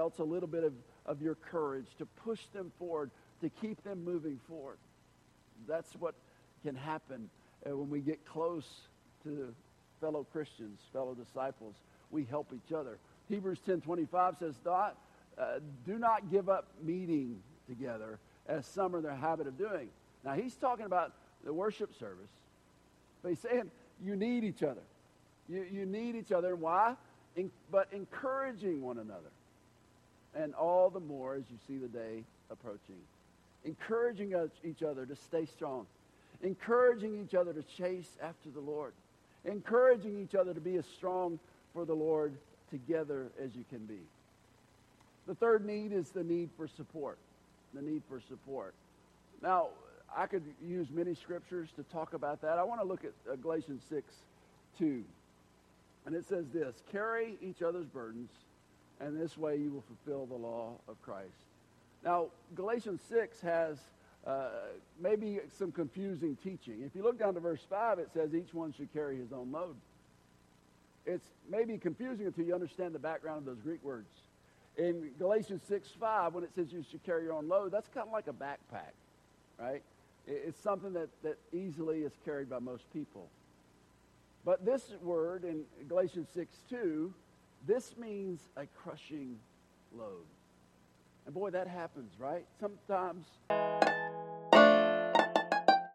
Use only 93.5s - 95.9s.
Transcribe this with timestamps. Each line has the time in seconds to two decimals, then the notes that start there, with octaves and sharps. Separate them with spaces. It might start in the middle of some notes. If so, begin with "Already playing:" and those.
Already playing: E3 G#3
93.82 G#5
93.87 A5
94.53 F3 A3 D4 A#5
95.15 A#5
95.19 A5
95.36 A5
95.52 G#5
95.68 G5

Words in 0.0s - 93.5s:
else a little bit of, of your courage, to push them forward, to keep them moving forward. That's what can happen uh, when we get close to fellow Christians, fellow disciples. We help each other. Hebrews 10.25 says, uh, do not give up meeting together as some are their habit of doing. Now, he's talking about the worship service, but he's saying you need each other. You, you need each other. And why? In, but encouraging one another. And all the more as you see the day approaching. Encouraging each other to stay strong. Encouraging each other to chase after the Lord. Encouraging each other to be as strong for the Lord together as you can be. The third need is the need for support the need for support. Now, I could use many scriptures to talk about that. I want to look at uh, Galatians 6, 2. And it says this, carry each other's burdens, and this way you will fulfill the law of Christ. Now, Galatians 6 has uh, maybe some confusing teaching. If you look down to verse 5, it says each one should carry his own load. It's maybe confusing until you understand the background of those Greek words in Galatians 6 5, when it says you should carry your own load, that's kind of like a backpack, right? It's something that, that easily is carried by most people. But this word in Galatians 6 2, this means a crushing load. And boy, that happens, right? Sometimes